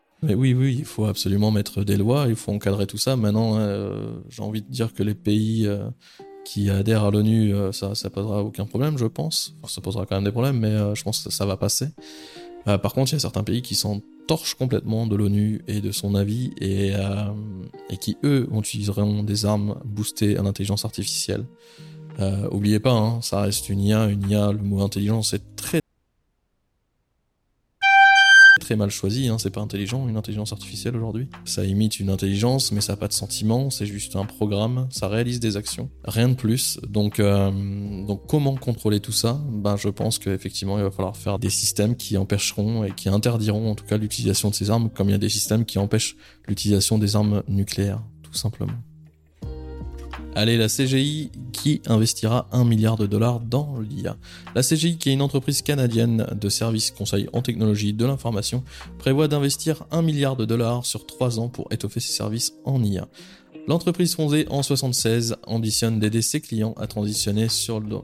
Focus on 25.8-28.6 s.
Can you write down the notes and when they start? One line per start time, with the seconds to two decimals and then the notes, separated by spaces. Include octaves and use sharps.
27.82 G5
28.15 G6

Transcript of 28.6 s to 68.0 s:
très mal choisi, hein, c'est pas intelligent une intelligence artificielle aujourd'hui. Ça imite une intelligence, mais ça n'a pas de sentiment, c'est juste un programme, ça réalise des actions, rien de plus. Donc, euh, comment contrôler tout ça? Ben je pense qu'effectivement il va falloir faire des systèmes qui empêcheront et qui interdiront en tout cas l'utilisation de ces armes, comme il y a des systèmes qui empêchent l'utilisation des armes nucléaires, tout simplement. Allez, la CGI investira 1 milliard de dollars dans l'IA. La CGI, qui est une entreprise canadienne de services conseils en technologie de l'information, prévoit d'investir 1 milliard de dollars sur 3 ans pour étoffer ses services en IA. L'entreprise fondée en 76 ambitionne d'aider ses clients à transitionner sur